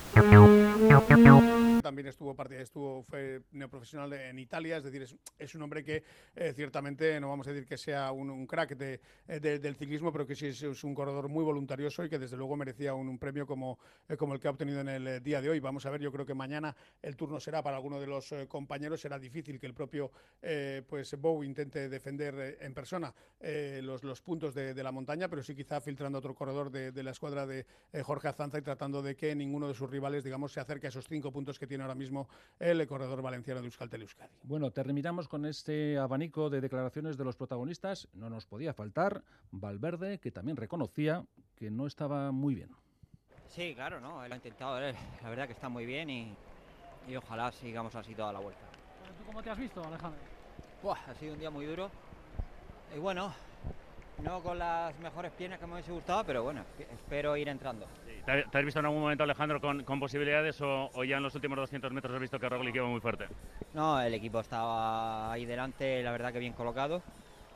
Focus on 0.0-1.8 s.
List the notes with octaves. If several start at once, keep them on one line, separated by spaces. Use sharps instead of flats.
A2 G#3
G#2
A3
D3
C#3
D3 A#3
C#3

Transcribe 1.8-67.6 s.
También estuvo, estuvo fue neoprofesional en Italia. Es decir, es, un hombre que eh, ciertamente no vamos a decir que sea un, crack de, del ciclismo, pero que sí es, un corredor muy voluntarioso y que desde luego merecía un, premio como, eh, como el que ha obtenido en el eh, día de hoy. Vamos a ver, yo creo que mañana el turno será para alguno de los compañeros. Será difícil que el propio pues Bow intente defender en persona los, los puntos de, la montaña, pero sí quizá filtrando otro corredor de, de la escuadra de Jorge Jorge y tratando de que ninguno de sus rivales, digamos, se acerque a esos cinco puntos que tiene ahora mismo el corredor valenciano de Euskaltel Euskadi. Bueno, terminamos con este abanico de declaraciones de los protagonistas. No nos podía faltar Valverde, que también reconocía que no estaba muy bien. Sí, claro, no, él ha intentado, la verdad que está muy bien y, ojalá sigamos así toda la vuelta. ¿Tú cómo te has visto, Alejandro? ha sido un día muy duro. Y bueno, no con las mejores piernas que me hubiese gustado, pero bueno, espero ir entrando. ¿Te, has visto en algún momento, Alejandro, con, posibilidades o, ya en los últimos 200 metros has visto que Roglic iba muy fuerte? No, el equipo estaba ahí delante, la verdad que bien colocado.